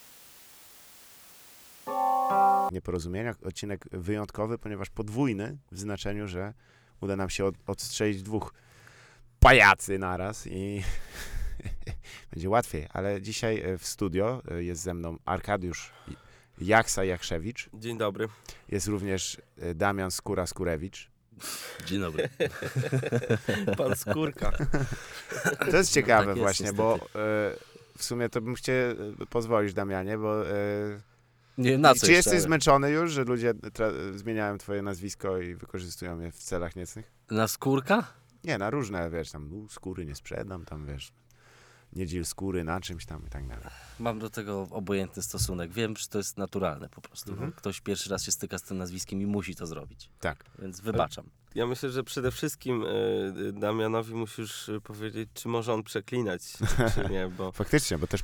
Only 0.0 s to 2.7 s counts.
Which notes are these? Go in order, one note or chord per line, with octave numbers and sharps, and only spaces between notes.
C4 C#5 D5 A5
G3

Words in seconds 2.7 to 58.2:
Nieporozumienia. Odcinek wyjątkowy, ponieważ podwójny w znaczeniu, że uda nam się od, odstrzelić dwóch pajacy naraz i będzie łatwiej. Ale dzisiaj e, w studio e, jest ze mną Arkadiusz Jaksa Jakszewicz. Dzień dobry. Jest również e, Damian Skóra-Skurewicz. Dzień dobry. Pan Skórka. To jest ciekawe Tak jest, właśnie, niestety. bo e, w sumie to bym chciał e, pozwolić, Damianie, bo e, Nie wiem na co czy jeszcze, jesteś ale- zmęczony już, że ludzie zmieniają twoje nazwisko i wykorzystują je w celach niecnych? Na skórka? Nie, na różne, wiesz, tam skóry nie sprzedam, tam wiesz, nie dziel skóry na czymś tam i tak dalej. Mam do tego obojętny stosunek. Wiem, że to jest naturalne po prostu. Mhm. No, Ktoś pierwszy raz się styka z tym nazwiskiem i musi to zrobić. Tak. Więc wybaczam. Ja myślę, że przede wszystkim e, Damianowi musisz e, powiedzieć, czy może on przeklinać, czy nie, bo Faktycznie, bo też